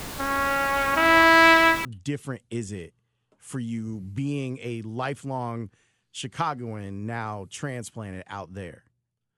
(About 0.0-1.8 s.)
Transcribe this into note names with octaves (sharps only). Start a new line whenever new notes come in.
C#4
E4